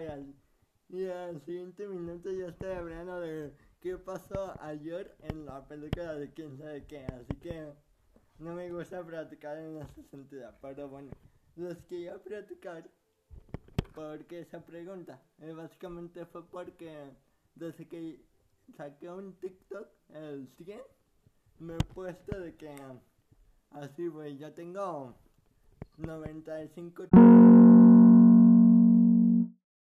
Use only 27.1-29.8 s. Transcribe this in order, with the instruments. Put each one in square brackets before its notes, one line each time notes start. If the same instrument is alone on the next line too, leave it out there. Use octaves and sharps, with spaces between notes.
[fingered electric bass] F#3 A#3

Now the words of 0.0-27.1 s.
y al, y al siguiente minuto ya estoy hablando de qué pasó ayer en la película de quién sabe qué, así que no me gusta platicar en ese sentido, pero bueno, los quería platicar porque esa pregunta, eh, básicamente fue porque desde que saqué un TikTok, el 100, me he puesto de que así, güey, ya tengo 95